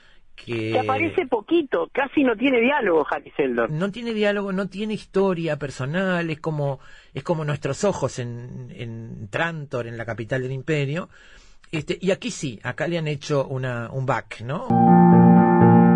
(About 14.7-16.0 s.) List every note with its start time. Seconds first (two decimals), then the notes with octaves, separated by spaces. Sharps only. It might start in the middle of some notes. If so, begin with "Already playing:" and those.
Already playing: A#2 F3 G5
14.87 F3
15.12 A#2
15.36 F3
15.61 A#2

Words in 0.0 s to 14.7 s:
que... Que aparece poquito, casi no tiene diálogo Harry Seldon. no tiene diálogo, no tiene historia personal, es como, es como nuestros ojos en, en Trantor, en la capital del imperio. Este, y aquí sí, acá le han hecho una, un back, ¿no?